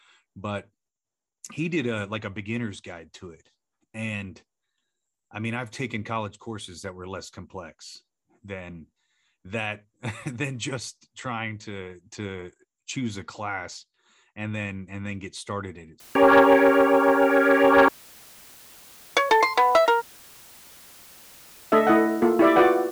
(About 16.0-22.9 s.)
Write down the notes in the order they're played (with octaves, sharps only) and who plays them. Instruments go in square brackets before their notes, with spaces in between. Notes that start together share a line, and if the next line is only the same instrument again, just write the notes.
[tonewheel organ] C#4 G4 A#4 C#5
[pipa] C#5
A4
C6
B3
E5
A#4
[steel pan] A3 D4 A4 D#5 E5
A3 E4 D#5 F#5
A#3 F4 A4
E4 G4 D5 E5
F4 F#4 B4 D5 F#5 G5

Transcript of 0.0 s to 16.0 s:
But he did a like a beginner's guide to it. And i mean i've taken college courses that were less complex than that than just trying to to choose a class and then and then get started in it.